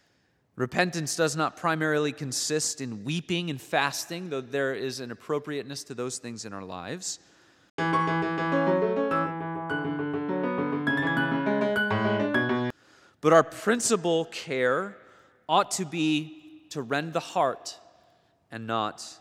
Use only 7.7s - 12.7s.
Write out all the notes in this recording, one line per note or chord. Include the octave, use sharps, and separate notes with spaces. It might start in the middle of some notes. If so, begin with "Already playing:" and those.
E3
E3 C#6
E3
E3
E3
C#4
F#3
A3
C#4
E3 E6
E3
E3
E3
D3 F#6
D3
D3
D3
F#3
B3
D3
D3
C#3 G#6
A6
E3 G#6
C#3 F#6
C#3
G#3
G#3
G#3 F#6
A2
G#3
D4
B2 G#6
B2